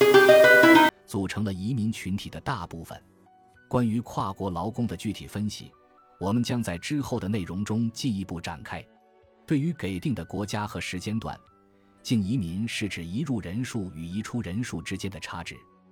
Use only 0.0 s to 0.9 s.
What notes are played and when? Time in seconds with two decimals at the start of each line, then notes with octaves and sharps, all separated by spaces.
0.01 G#4
0.14 G4
0.29 D#5
0.44 B4
0.63 E4
0.75 D#4